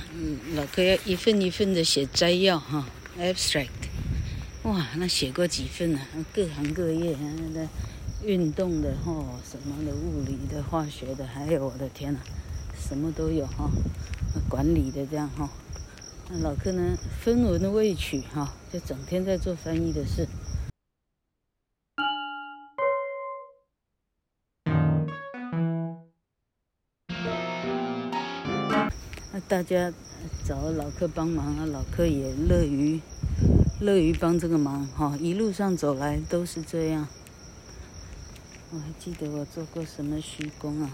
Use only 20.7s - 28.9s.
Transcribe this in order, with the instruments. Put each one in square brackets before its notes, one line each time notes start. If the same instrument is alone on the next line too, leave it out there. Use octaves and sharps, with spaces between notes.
[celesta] D4 G#5 F#7 [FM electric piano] F6
[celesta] B4 C#5 [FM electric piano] C6
[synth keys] F#2 A#2 D3 D#3 F3
C#5
B3
E3
[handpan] F3 [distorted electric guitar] A3 A#3
[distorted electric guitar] B2 D#4 [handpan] A#4 E5
[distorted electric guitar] A#2 [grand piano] B3 [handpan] G4
[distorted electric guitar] B3 C#4 [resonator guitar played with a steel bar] A#5
[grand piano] D3 G3 F4 [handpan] G#3 C4 [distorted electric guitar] D5
[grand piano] F3 G6 [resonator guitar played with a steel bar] G#3 C#4 A4 [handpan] A3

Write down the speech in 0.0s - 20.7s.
嗯，老哥要一份一份的写摘要哈，abstract，哇，那写过几份呢？各行各业的，运动的哈，什么的，物理的、化学的，还有我的天呐，什么都有哈，管理的这样哈。那老柯呢，分文未取哈，就整天在做翻译的事。